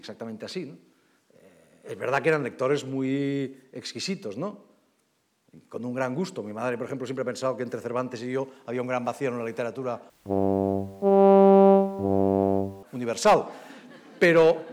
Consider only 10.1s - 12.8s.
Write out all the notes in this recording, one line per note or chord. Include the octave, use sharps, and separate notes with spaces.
G2
G3
G2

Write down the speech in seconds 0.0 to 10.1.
exactamente así. Eh, es verdad que eran lectores muy exquisitos, ¿no? con un gran gusto. Mi madre, por ejemplo, siempre ha pensado que entre Cervantes y yo había un gran vacío en la literatura